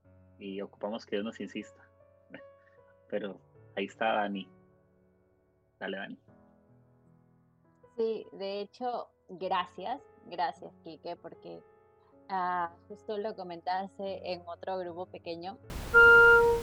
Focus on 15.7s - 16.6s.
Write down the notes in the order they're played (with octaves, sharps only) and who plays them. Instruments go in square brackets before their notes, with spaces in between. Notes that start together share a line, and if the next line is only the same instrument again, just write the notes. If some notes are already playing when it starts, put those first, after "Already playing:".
[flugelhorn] A#4 [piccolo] F6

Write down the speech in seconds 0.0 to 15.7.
y ocupamos que Dios nos insista. Pero ahí está Dani. Dale, Dani. Sí, de hecho, gracias, gracias, Kike, porque ah, justo lo comentaste en otro grupo pequeño.